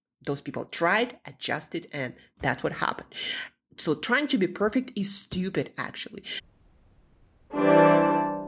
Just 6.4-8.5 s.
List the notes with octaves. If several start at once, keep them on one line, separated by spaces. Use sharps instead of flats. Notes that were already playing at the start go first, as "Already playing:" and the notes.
E3 G3 D4 C5 D5 A5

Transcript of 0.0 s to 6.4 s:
those people tried, adjusted, and that's what happened. So trying to be perfect is stupid actually,